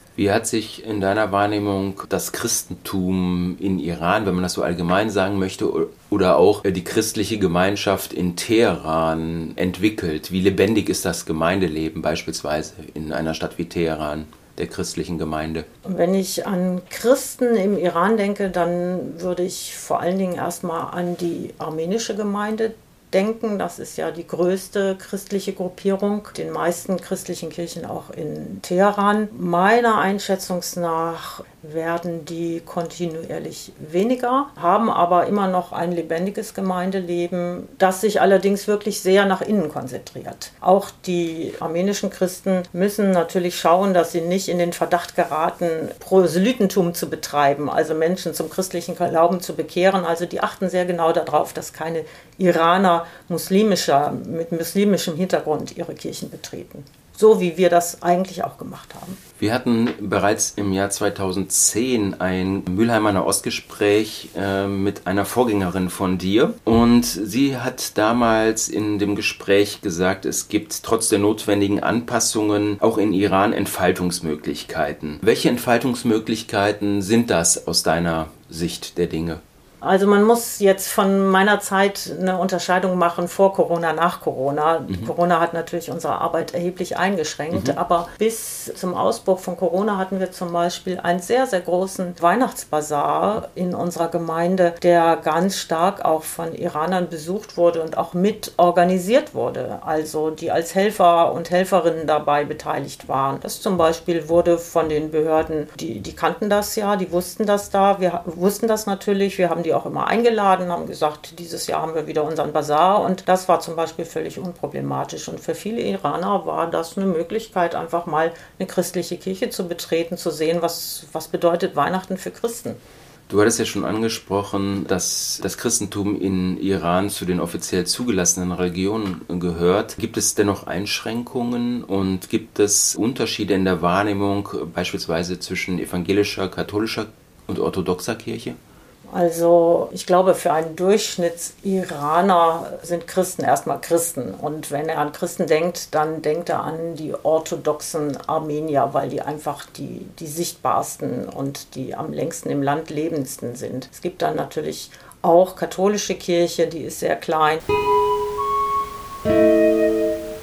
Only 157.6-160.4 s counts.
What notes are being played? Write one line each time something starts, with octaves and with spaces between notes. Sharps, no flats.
G#4 B5
C#6
A3 E4 D#5